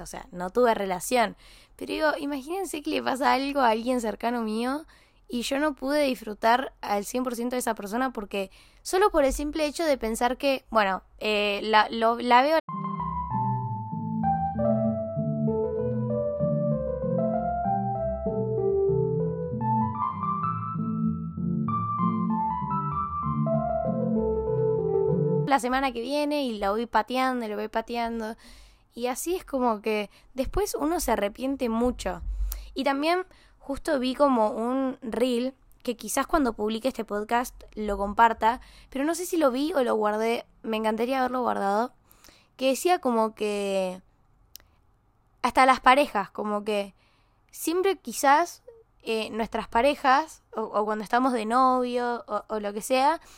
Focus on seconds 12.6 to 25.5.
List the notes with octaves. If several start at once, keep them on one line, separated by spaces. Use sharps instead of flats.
E3 G3 C6
C6
C2 B5
B2 G3 A5
A2
E3 A3
E2 G5
B2 A3 D5
E5
G2
D3 A3
E2 A4
B4
B2 A3 B4
B4
E2 D5
D3 F3 A3 D5
C2 C5
B4
C3 F3 A3 C5
E5
C2 F5
B2 G3 G5
C2 E5
B2 G3 A4
D2 G4
C3 E3 A4
E2 B4
B2 A3
A5
G2 B5
D6
C6
E3 G3
D6
A2 E6
E3 A3
F2
D3 F3 A3
A2 D6
F3 A3 C6
D2 A5
B5
D3 G3
E6
E2 D6
D3 A3 C6
E5
C2 F5
E5
C3 F3 A3 C5
B4
C2 A4
A4
C3 E3 B4
A4
E2 G4
G4
A4
D3 F3 B4
A4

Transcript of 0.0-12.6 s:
o sea, no tuve relación. Pero digo, imagínense que le pasa algo a alguien cercano mío y yo no pude disfrutar al 100% de esa persona porque solo por el simple hecho de pensar que, bueno, eh, la, la veo